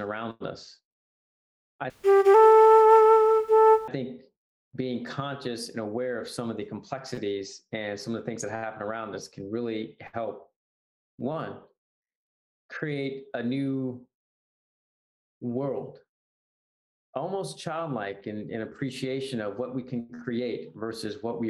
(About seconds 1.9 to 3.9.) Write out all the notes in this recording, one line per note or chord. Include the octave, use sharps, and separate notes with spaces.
G4
G4
A4
A4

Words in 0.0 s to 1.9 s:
around us, I